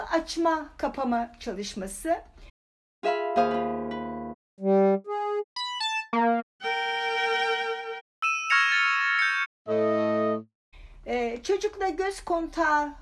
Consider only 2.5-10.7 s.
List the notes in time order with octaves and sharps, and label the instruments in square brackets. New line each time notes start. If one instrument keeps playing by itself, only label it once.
[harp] F4 G#4 E5 F5 B5
D#2 G#4 C5 F5 D#6
F4 B4
B4
[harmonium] G3
G#4
[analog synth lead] B5
A5
A#3
[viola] A#4 G5
[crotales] E6 D#7 E7
C#6 F6 G#6 A#6 C#7 F7
A6
G6 C#7
[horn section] A2 A3 D#5